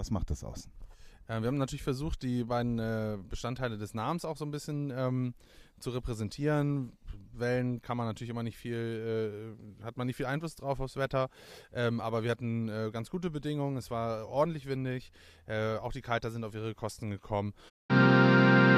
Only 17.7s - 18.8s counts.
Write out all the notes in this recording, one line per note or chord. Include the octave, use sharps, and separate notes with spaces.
C3 F3 G3 A#3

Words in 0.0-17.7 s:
Was macht das aus? Äh, wir haben natürlich versucht, die beiden äh, Bestandteile des Namens auch so ein bisschen ähm, zu repräsentieren. Wellen kann man natürlich immer nicht viel, äh, hat man nicht viel Einfluss drauf aufs Wetter, ähm, aber wir hatten äh, ganz gute Bedingungen. Es war ordentlich windig, äh, auch die Kiter sind auf ihre Kosten gekommen